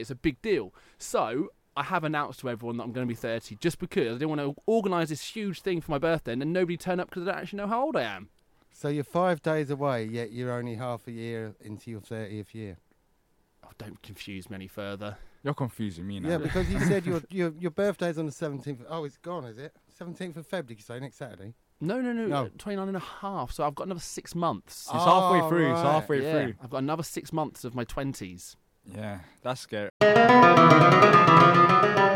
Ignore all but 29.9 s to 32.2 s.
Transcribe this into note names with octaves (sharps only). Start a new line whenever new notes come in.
G#3
A#3
B3
F3
E3
D#3
F3
F#3
G#3
F3
E3
F#3
F3
F3
F#3
G#3
G3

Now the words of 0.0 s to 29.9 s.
It's a big deal. So I have announced to everyone that I'm going to be 30 just because I didn't want to organise this huge thing for my birthday and then nobody turn up because I don't actually know how old I am. So you're five days away, yet you're only half a year into your 30th year. Oh, don't confuse me any further. You're confusing me now. Yeah, because you said your, your your birthday's on the 17th. Oh, it's gone, is it? 17th of Feb, did you say, next Saturday? No, no, no, No. Uh, 29 and a half. So I've got another six months. It's halfway Oh, through. It's halfway yeah, through. I've got another six months of my 20s. Yeah, that's scary.